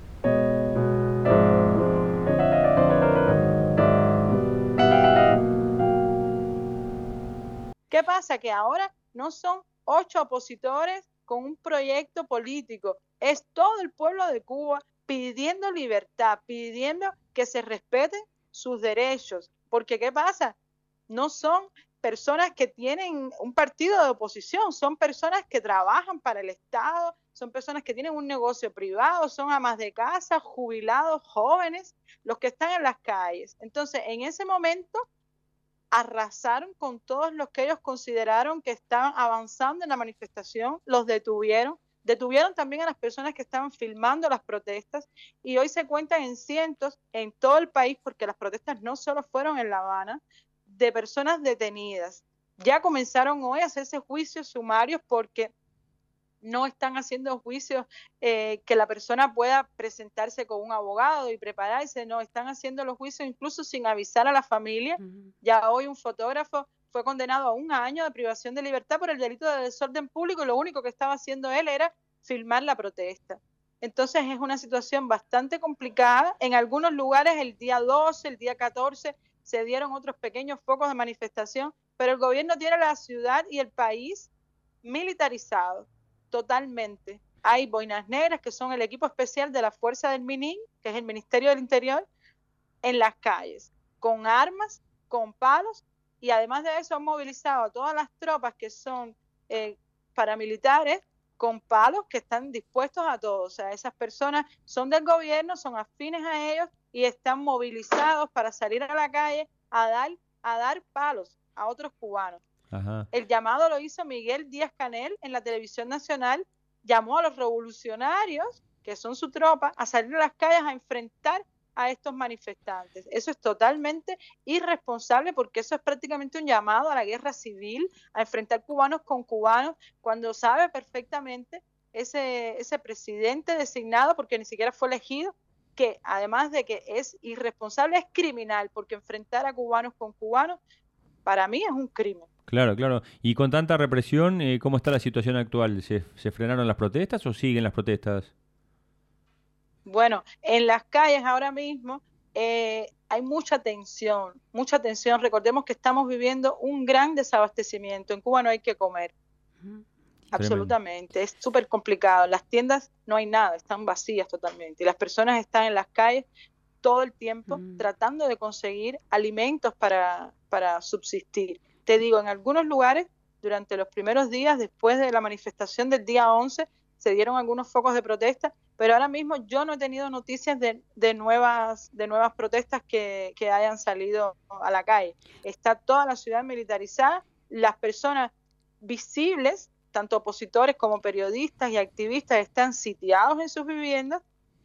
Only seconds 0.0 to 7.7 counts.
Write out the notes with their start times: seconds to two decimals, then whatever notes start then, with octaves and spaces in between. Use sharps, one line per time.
0.24 B2 G#3 B3 C#5 D#5
0.75 B2 G#3 B3
1.25 G#2 F3 G#3 C4 D5 E5
1.76 G#2 F3 G#3 C4
2.26 F2 D3 F3 C#5 D#5
2.39 E5 F#5
2.51 D#5 F5
2.64 D5 E5
2.77 F2 D3 F3 C5 D5
2.89 B4 C#5
3.02 A#4 C5
3.15 B4 C#5
3.27 G#2 D#3 F#3 C#5 D#5
3.77 G#2 D#3 F#3 D5 E5
4.29 B2 G3 B3
4.78 B2 G3 B3 E5 F#5
4.91 F5 G5
5.04 E5 F#5
5.16 D#5 F5
5.29 B2 F#3 A#3
5.79 B2 F#3 A#3 F5 G5